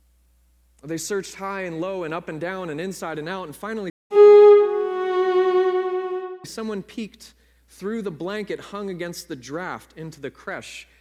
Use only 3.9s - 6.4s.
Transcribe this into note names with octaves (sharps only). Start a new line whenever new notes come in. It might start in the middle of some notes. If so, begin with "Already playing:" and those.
G#4
F#4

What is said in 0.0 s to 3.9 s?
They searched high and low and up and down and inside and out, and finally